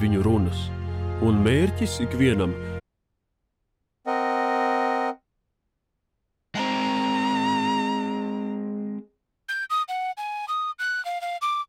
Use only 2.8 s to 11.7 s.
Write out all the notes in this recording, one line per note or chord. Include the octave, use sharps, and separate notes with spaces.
C4 A#4 D#5 F#5
G#3 C4 A#5
G6
D#6
F#5
G#5
D#6
F#6
F5
F5
D6